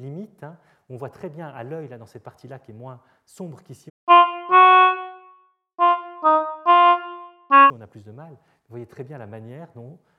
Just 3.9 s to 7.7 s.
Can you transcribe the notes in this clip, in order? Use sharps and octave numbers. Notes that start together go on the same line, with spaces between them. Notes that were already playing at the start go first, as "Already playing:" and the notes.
F4
F#4
F4
D#4
F4
C#4